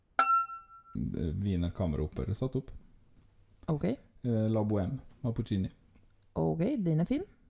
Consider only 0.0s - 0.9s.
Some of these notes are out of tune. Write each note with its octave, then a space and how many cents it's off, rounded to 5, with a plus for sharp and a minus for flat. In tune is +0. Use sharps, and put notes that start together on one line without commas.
E6 +40